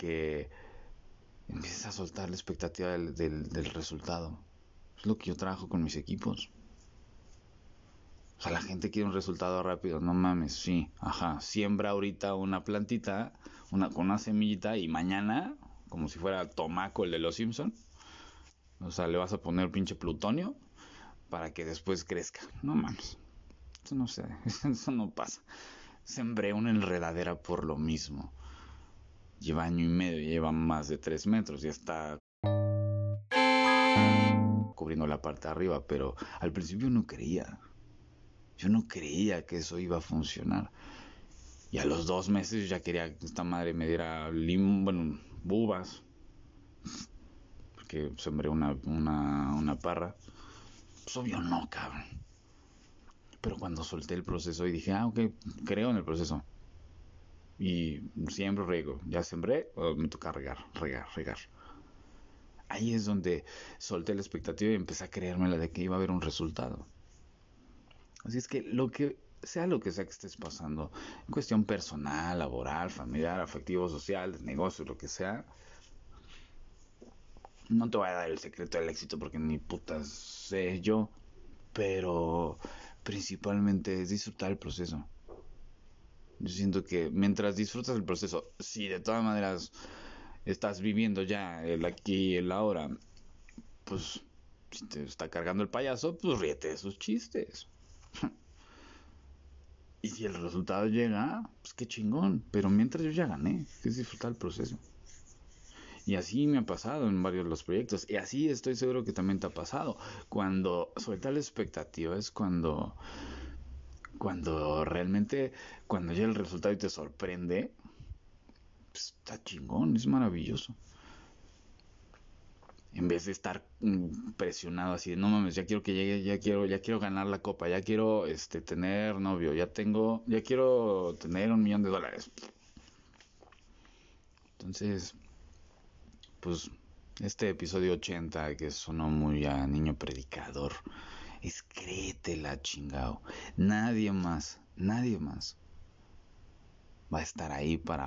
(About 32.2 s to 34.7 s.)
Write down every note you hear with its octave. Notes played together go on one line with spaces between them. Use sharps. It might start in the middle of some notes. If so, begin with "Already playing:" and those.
G#2 D5
C4 A4 G#6
B5 D#6 G#6
G#2 G#3 A#3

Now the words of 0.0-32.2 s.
que empieces a soltar la expectativa del, del resultado. Es lo que yo trabajo con mis equipos. O sea, la gente quiere un resultado rápido, no mames, sí, ajá, siembra ahorita una plantita una, con una semillita y mañana, como si fuera tomaco el de los Simpson, o sea, le vas a poner pinche plutonio para que después crezca. No mames, eso no sé, eso no pasa. Sembré una enredadera por lo mismo. Lleva año y medio, lleva más de tres metros, ya está